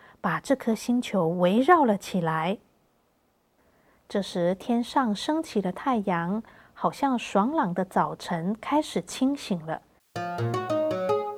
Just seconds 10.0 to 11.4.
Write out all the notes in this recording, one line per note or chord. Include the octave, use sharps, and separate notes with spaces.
F3
A#2
F#4
D#4
F#3
G#4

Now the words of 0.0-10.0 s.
把这颗星球围绕了起来。这时，天上升起了太阳。好像爽朗的早晨开始清醒了，